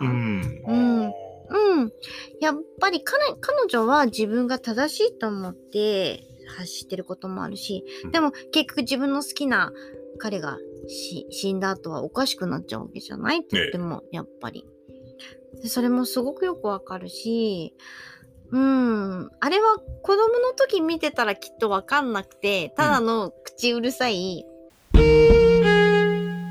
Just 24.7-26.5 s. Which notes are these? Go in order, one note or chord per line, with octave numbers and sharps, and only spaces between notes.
D#3 A#4
F3
G#4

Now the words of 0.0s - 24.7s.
うん。うん。うん。やっぱり彼彼女は自分が正しいと思って発してることもあるし、でも結局自分の好きな彼が死んだ後はおかしくなっちゃうわけじゃないとっても、やっぱり。でそれもすごくよくわかるし、うん。あれは子供の時見てたらきっとわかんなくて、ただの口うるさい、